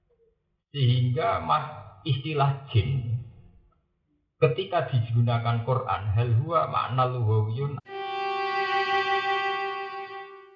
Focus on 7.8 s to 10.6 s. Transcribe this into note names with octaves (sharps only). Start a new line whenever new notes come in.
F#4 G4